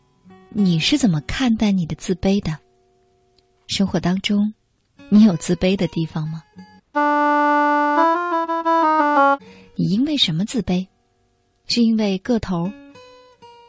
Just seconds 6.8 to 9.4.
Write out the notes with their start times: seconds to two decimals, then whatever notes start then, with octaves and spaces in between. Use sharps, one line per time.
6.95 D4
7.96 E4
8.14 F4
8.31 E4
8.48 E4
8.65 E4
8.82 D#4
8.99 D4
9.16 C#4